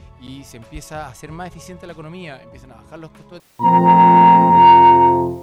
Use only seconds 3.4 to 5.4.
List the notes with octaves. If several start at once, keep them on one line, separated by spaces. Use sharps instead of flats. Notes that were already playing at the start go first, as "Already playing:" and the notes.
A#2 F3 A3 C4 A#5
F2 C3 F3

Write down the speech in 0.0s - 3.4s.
y se empieza a hacer más eficiente la economía, empiezan a bajar los costos de